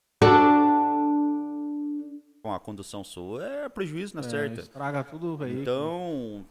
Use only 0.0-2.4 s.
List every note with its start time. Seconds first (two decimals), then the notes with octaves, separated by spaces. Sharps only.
0.22 D4 F#4 A4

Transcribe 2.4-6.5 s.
uma condução sua, é prejuízo na é, certa. Estraga tudo veículo. Então,